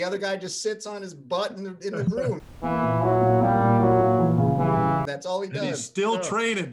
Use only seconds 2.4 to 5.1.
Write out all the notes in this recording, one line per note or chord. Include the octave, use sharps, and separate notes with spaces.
E3 A#3
A#2
F#3 E4
A#2
G3 A#3
A#2
F#3 E4
A#2
E3
C#3
E3 G3
C#3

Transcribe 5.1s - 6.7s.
That's all he And he's does. still training.